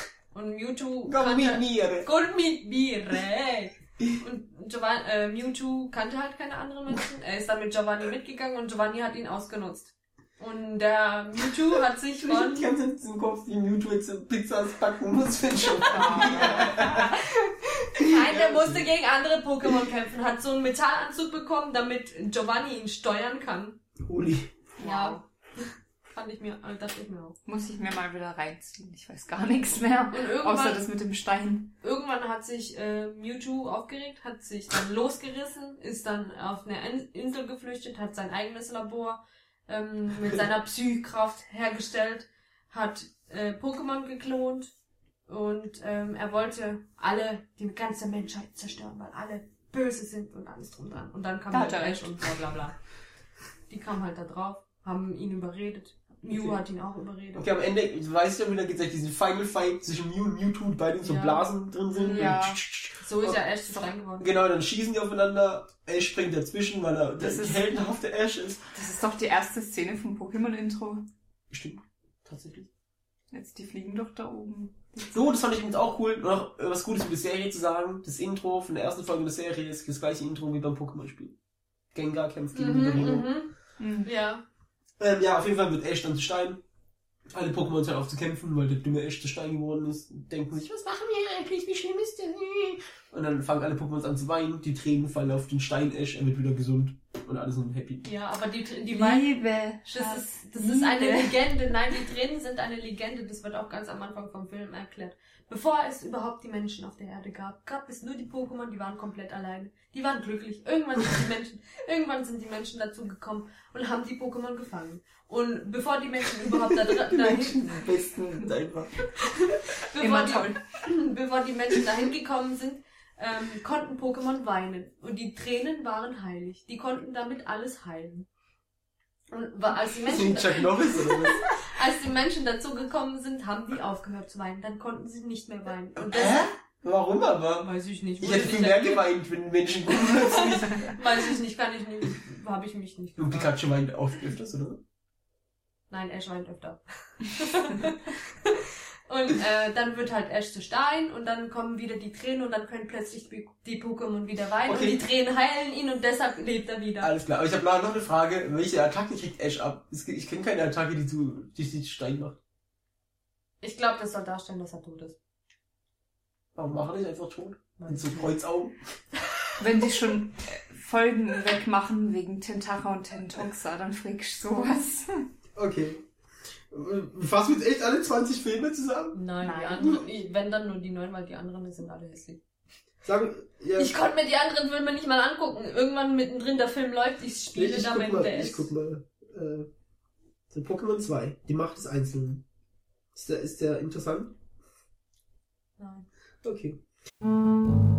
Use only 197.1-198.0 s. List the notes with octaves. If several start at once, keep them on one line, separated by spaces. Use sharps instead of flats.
A3
G#1